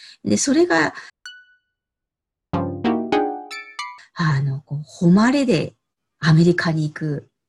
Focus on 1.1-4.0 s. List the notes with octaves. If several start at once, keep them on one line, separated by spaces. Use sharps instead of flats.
F#6
G2 C#3 F3 G3
A#3 D#4 E4 F#4 G4
D4 D#4 F4 G#4 F#5 G5
E6 A6 C#7 D7
B5 D6 C7 C#7